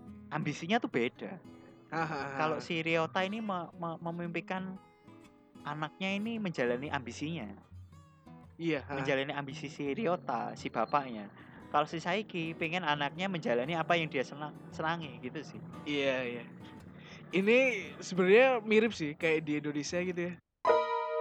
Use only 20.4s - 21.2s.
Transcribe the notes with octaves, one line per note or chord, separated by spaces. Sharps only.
A#4 D#5 B5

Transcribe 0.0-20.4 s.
ambisinya tuh beda. Kalau si Ryota ini me- me- memimpikan anaknya ini menjalani ambisinya, iya, ha. menjalani ambisi si Ryota, si bapaknya. Kalau si Saiki pengen anaknya menjalani apa yang dia senang senangi gitu sih. iya iya. Ini sebenarnya mirip sih kayak di Indonesia gitu ya.